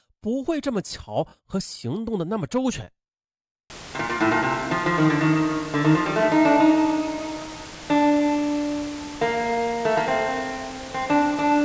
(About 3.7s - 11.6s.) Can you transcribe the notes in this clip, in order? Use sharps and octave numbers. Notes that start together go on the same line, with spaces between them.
C3
A#2
A#2
A2
A#2
C3
F3
F3
D#3
D3
D#3
D3
D#3
F3
G3
A3
D#4
D4
D#4
D4
A#3
A3
A#3
C4
C4
D4
D4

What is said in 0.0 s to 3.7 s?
不会这么巧和行动的那么周全。